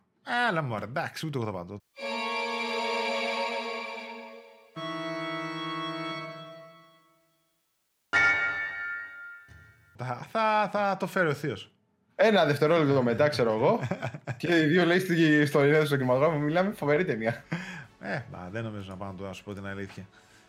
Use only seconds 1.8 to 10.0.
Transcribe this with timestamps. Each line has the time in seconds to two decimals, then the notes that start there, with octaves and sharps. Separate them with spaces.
1.98 A3 A#3 C#5 D6 D7
4.76 D#3 E3 E5 C#6
8.13 F6 A6 A#6 C#7